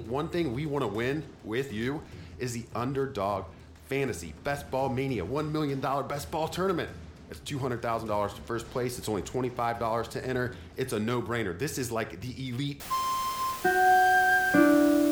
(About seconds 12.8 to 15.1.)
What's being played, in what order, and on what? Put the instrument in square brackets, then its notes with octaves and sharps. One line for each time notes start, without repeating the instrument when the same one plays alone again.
[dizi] C6
[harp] F#4 [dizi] G6
[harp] D4 E4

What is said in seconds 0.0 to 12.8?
one thing we want to win with you is the Underdog Fantasy Best Ball Mania $1 million Best Ball Tournament. It's $200,000 to first place. It's only $25 to enter. It's a no brainer. This is like the elite